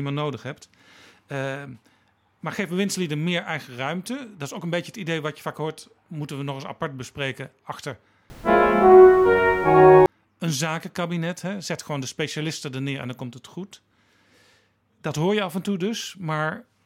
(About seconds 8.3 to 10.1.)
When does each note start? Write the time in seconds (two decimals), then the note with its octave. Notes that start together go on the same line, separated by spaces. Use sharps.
8.46 F3 G#3 A#3 C#4 E4 F4
8.82 F#4
9.24 F#2 A#4
9.64 F#2 D#3 F#4 C#5 G#5 A#5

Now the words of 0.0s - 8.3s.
meer nodig hebt. Uh, maar geef bewindslieden meer eigen ruimte. Dat is ook een beetje het idee wat je vaak hoort. Moeten we nog eens apart bespreken achter